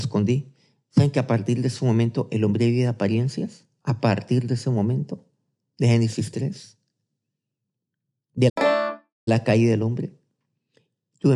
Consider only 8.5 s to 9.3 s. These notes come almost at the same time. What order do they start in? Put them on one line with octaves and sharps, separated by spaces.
E4 D4 A3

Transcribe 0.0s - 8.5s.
escondí. ¿Saben que a partir de ese momento el hombre vive de apariencias? a partir de ese momento, de Génesis 3. de